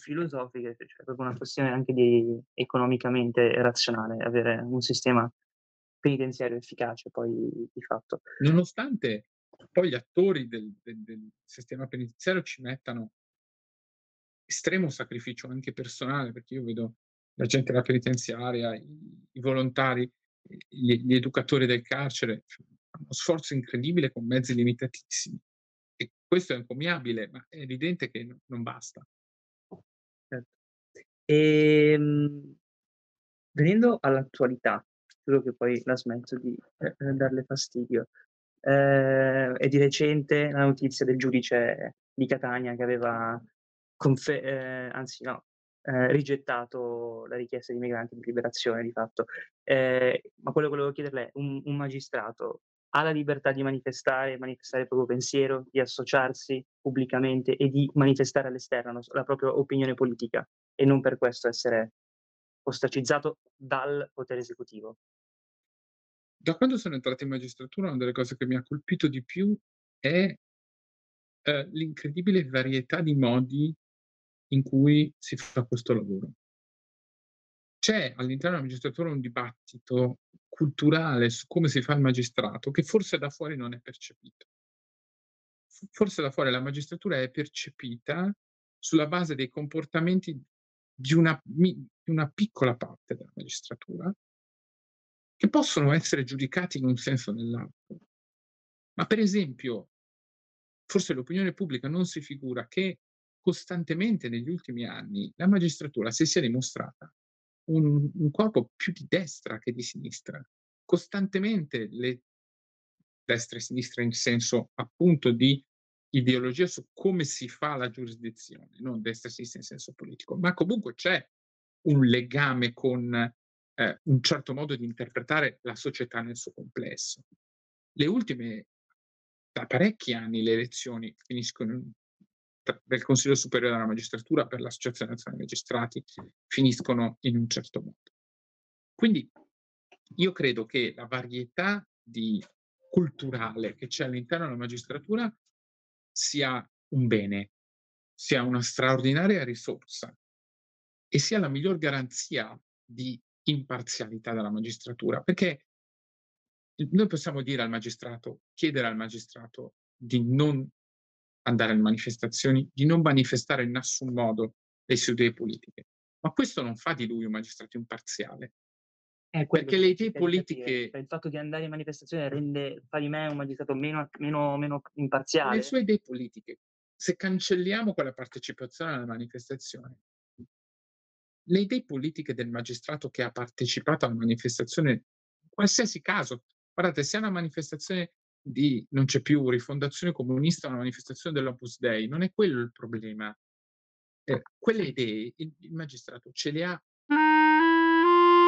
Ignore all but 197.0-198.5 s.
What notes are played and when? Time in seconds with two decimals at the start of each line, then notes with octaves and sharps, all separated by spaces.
197.11 D4
197.17 D#4
197.60 E4
198.04 F4